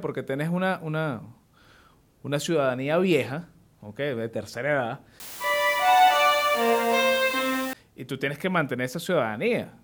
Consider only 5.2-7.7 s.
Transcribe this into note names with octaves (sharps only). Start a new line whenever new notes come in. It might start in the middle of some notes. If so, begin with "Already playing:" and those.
D5 B5
F#5 A5
D5
A#3 C5
C5
C4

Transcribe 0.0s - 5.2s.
Porque tenés una, una, una ciudadanía vieja, ¿ok? De tercera edad,